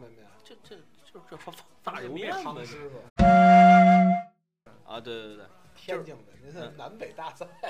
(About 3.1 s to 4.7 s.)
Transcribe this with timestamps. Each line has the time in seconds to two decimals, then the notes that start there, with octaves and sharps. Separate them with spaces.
3.19 F#3 F5